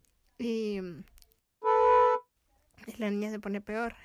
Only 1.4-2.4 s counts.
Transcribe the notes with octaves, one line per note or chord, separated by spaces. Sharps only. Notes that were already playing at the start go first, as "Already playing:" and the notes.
A4 B4